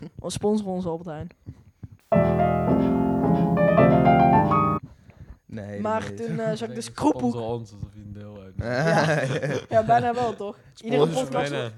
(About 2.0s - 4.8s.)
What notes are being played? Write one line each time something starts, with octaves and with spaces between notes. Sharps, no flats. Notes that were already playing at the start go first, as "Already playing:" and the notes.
E2 B2 G#3 D5 E5
D#5 F5
C2 C3 F3 A3
F2 C#3 E3 G#3
D5
D#5
D2 C3 F3 A3 D5 E5
D#5 F5
F5 G5
F5 G5
G2 D#3 G#3 G5 A5
C#6 D#6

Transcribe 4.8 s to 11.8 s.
Nee, maar nee. toen eh, zag ik dus Sponsor kroephoek. ons alsof je een deel uit. Ja, bijna wel toch? Iedere Sponsor podcast. bijna.